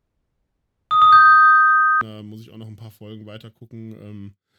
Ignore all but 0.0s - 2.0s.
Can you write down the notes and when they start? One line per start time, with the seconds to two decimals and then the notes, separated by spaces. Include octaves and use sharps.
0.91 D#6
1.02 D#6
1.12 G6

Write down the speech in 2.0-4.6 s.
Da muss ich auch noch ein paar Folgen weiter gucken. Ähm,